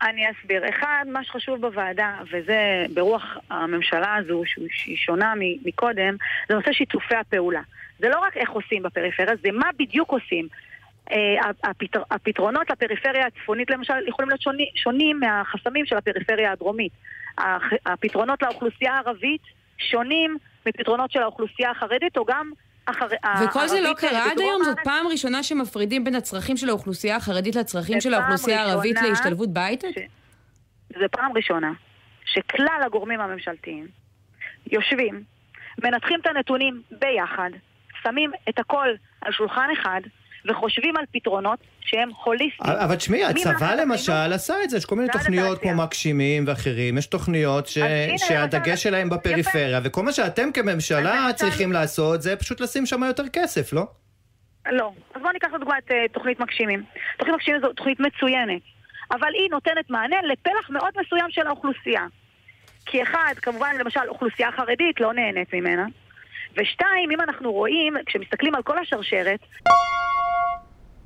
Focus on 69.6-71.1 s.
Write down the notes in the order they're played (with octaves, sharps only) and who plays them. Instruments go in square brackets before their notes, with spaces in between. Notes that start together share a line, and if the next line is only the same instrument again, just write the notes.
[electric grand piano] F5 C#6